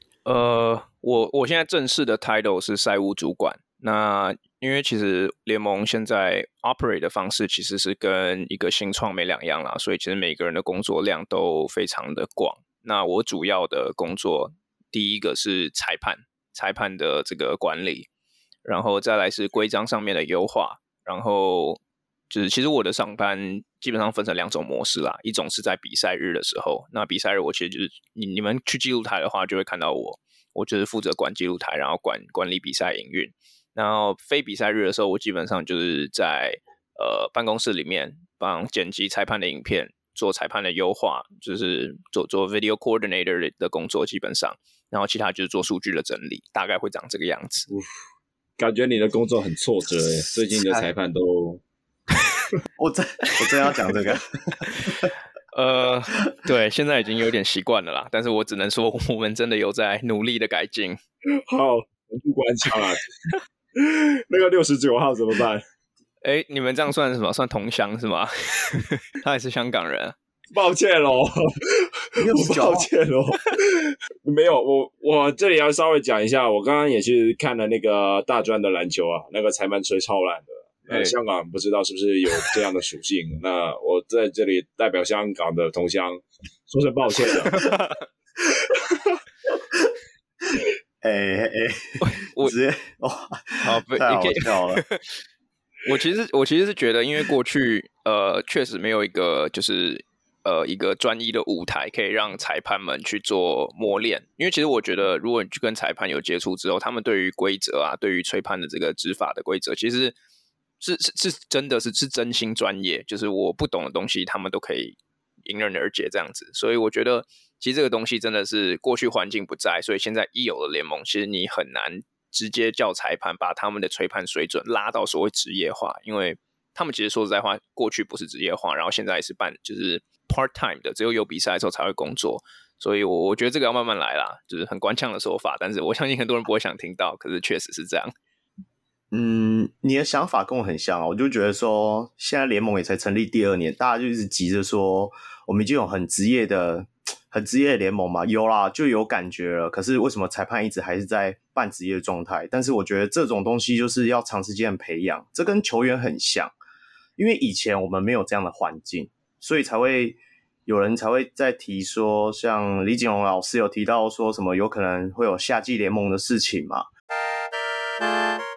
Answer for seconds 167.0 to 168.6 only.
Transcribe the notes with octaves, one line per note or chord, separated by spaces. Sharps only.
A#4 D#5 F5 G5 A5
A#4 D5 E5 F6 G6
A3 F4 G#4 D5 A5 G6
A#4 C#5 C6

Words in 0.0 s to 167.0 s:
呃。我我现在正式的 title 是赛务主管。那因为其实联盟现在 operate 的方式其实是跟一个新创没两样啦，所以其实每个人的工作量都非常的广。那我主要的工作第一个是裁判，裁判的这个管理，然后再来是规章上面的优化，然后就是其实我的上班基本上分成两种模式啦，一种是在比赛日的时候，那比赛日我其实就是你你们去记录台的话就会看到我，我就是负责管记录台，然后管管理比赛营运，然后非比赛日的时候，我基本上就是在呃办公室里面帮剪辑裁判的影片。做裁判的优化，就是做做 video coordinator 的工作，基本上，然后其他就是做数据的整理，大概会长这个样子。感觉你的工作很挫折耶，最近的裁判都，我真我真要讲这个，呃，对，现在已经有点习惯了啦，但是我只能说，我们真的有在努力的改进。好，我不关枪了，那个六十九号怎么办？哎，你们这样算什么？算同乡是吗？他也是香港人。抱歉喽，抱歉喽。没有，我我这里要稍微讲一下，我刚刚也是看了那个大专的篮球啊，那个裁判吹超烂的。呃，香港不知道是不是有这样的属性？那我在这里代表香港的同乡说声抱歉了。哎哎，我直接哇，好，太好笑了。我其实我其实是觉得，因为过去呃确实没有一个就是呃一个专一的舞台可以让裁判们去做磨练。因为其实我觉得，如果你去跟裁判有接触之后，他们对于规则啊，对于吹判的这个执法的规则，其实是是是真的是是真心专业。就是我不懂的东西，他们都可以迎刃而解这样子。所以我觉得，其实这个东西真的是过去环境不在，所以现在一有了联盟，其实你很难。直接叫裁判把他们的吹判水准拉到所谓职业化，因为 他们其实说实在话，过去不是职业化，然后现在是办就是 part time 的，只有有比赛的时候才会工作，所以我我觉得这个要慢慢来啦，就是很官腔的说法，但是我相信很多人不会想听到，可是确实是这样。嗯，你的想法跟我很像啊，我就觉得说，现在联盟也才成立第二年，大家就一直急着说，我们已经有很职业的。很职业的联盟嘛，有啦，就有感觉了。可是为什么裁判一直还是在半职业状态？但是我觉得这种东西就是要长时间培养，这跟球员很像。因为以前我们没有这样的环境，所以才会有人才会在提说，像李景龙老师有提到说什么有可能会有夏季联盟的事情嘛，